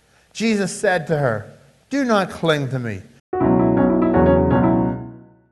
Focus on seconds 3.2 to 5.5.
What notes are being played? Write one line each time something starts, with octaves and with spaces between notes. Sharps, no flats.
F#4
C#2 B2 F#3 E4
E4
B1 B2 F#3 C#4
E4
E4
E1 E2 C#3 F#3 C#4 F#4
C#4
C#2 B2 F#3 C#4
E4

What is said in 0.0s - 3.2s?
Jesus said to her, Do not cling to me,